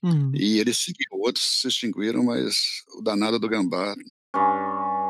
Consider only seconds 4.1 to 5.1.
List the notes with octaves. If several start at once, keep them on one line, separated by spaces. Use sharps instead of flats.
G2 C#4